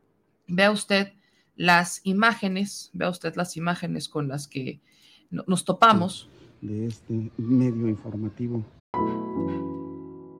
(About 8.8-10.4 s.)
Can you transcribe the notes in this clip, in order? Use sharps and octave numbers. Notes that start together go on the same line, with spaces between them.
B2 F#3 A3 E4 B5
F#2 E3 C#4 E4